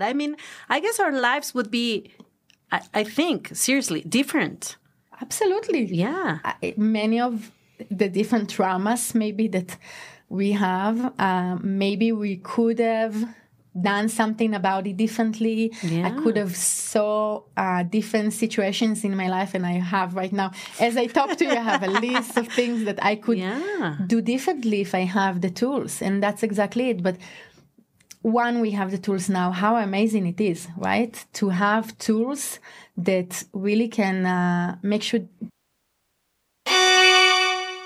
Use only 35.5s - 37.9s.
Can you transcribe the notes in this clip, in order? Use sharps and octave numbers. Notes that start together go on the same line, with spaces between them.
F#4 D6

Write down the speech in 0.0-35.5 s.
I mean, I guess our lives would be, I, I think, seriously different. absolutely Yeah. I- many of the different traumas maybe that we have uh, maybe we could have done something about it differently. I could have saw uh, different situations in my life and i have right now. As i talk to you i have a list of things that i could Yeah. do differently if i have the tools and that's exactly it. But one we have the tools now. How amazing it is right? To have tools that really can uh, make sure